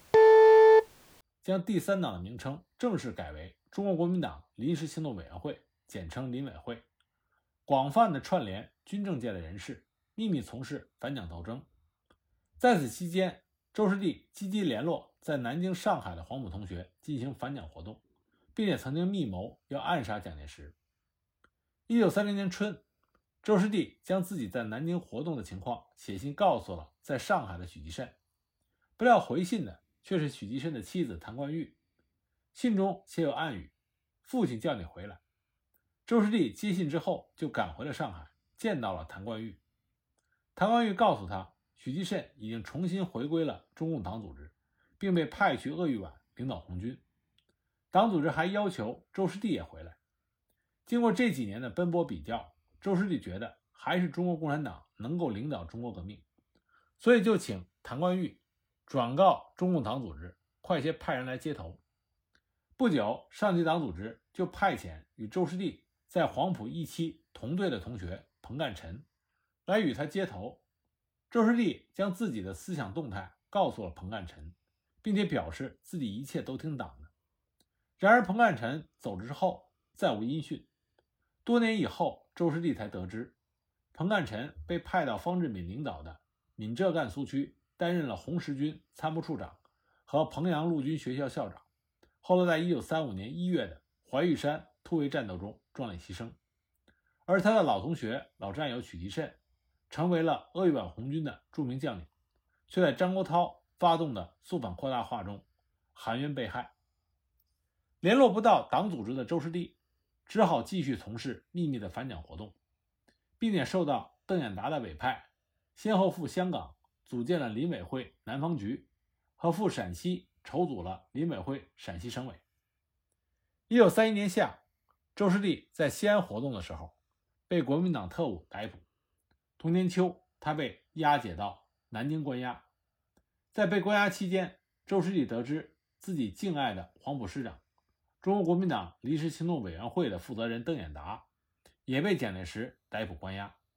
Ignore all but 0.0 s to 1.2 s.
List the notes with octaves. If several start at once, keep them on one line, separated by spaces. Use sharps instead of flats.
A4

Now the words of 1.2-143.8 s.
将第三党的名称正式改为中国国民党临时行动委员会，简称临委会，广泛的串联军政界的人士，秘密从事反蒋斗争。在此期间，周师弟积极联络在南京、上海的黄埔同学进行反蒋活动，并且曾经密谋要暗杀蒋介石。一九三零年春，周师弟将自己在南京活动的情况写信告诉了在上海的许继慎，不料回信的却是许继慎的妻子谭冠玉。信中写有暗语：“父亲叫你回来。”周师弟接信之后就赶回了上海，见到了谭冠玉。谭冠玉告诉他。许继慎已经重新回归了中共党组织，并被派去鄂豫皖领导红军。党组织还要求周师弟也回来。经过这几年的奔波比较，周师弟觉得还是中国共产党能够领导中国革命，所以就请谭冠玉转告中共党组织，快些派人来接头。不久，上级党组织就派遣与周师弟在黄埔一期同队的同学彭干臣来与他接头。周师弟将自己的思想动态告诉了彭干臣，并且表示自己一切都听党的。然而，彭干臣走之后再无音讯。多年以后，周师弟才得知，彭干臣被派到方志敏领导的闽浙赣苏区担任了红十军参谋处长和彭阳陆军学校校长。后来，在一九三五年一月的怀玉山突围战斗中壮烈牺牲。而他的老同学、老战友许继慎。成为了鄂豫皖红军的著名将领，却在张国焘发动的肃反扩大化中含冤被害。联络不到党组织的周师弟，只好继续从事秘密的反蒋活动，并且受到邓演达的委派，先后赴香港组建了林委会南方局，和赴陕西筹组了林委会陕西省委。一九三一年夏，周师弟在西安活动的时候，被国民党特务逮捕。同年秋，他被押解到南京关押。在被关押期间，周师弟得知自己敬爱的黄埔师长中国国民党临时行动委员会的负责人邓演达也被蒋介石逮捕关押，